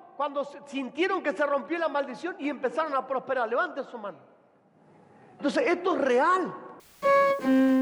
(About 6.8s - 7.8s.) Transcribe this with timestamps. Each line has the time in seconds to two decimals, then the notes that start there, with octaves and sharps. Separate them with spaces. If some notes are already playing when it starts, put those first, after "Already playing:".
7.04 C#5
7.42 C4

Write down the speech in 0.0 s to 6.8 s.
cuando sintieron que se rompió la maldición y empezaron a prosperar? Levante su mano. Entonces, esto es real.